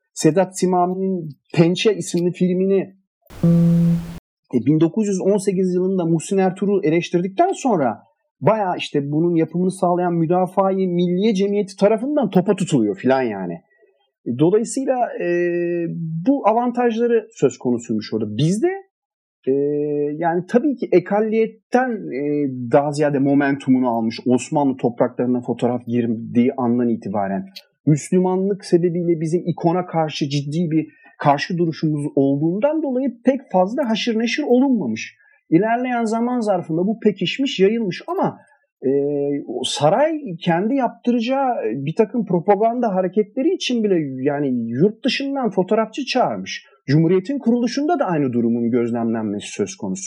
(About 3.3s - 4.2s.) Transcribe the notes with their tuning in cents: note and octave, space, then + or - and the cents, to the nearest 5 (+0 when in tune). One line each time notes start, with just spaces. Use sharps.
E3 +45